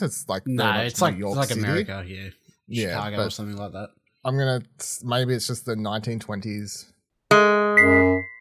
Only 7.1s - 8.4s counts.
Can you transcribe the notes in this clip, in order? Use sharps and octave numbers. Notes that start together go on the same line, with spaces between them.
G#3
F#2 B6 C7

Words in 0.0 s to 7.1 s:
It's like No, it's New like York it's like City. America, yeah, Yeah, Chicago or something like that. I'm gonna maybe it's just the 1920s